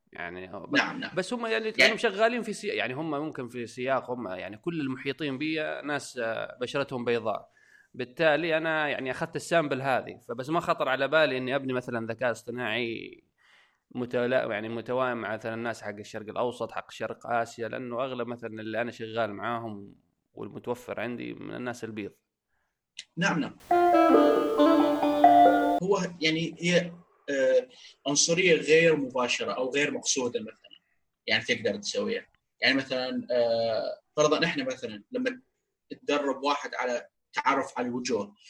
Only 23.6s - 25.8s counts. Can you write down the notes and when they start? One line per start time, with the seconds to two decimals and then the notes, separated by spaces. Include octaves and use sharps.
23.71 F4 F5
23.93 E4 D5
24.10 C4
24.14 D4 A4
24.36 A4
24.58 D4 C6
24.66 E4
24.75 D4
24.80 A5
25.02 D4 A5
25.24 F5
25.46 C5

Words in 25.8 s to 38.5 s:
هو يعني هي آه، عنصرية غير مباشرة أو غير مقصودة مثلا. يعني تقدر تسويها. يعني مثلا آه، فرضا إحنا مثلا لما تدرب واحد على تعرف على الوجوه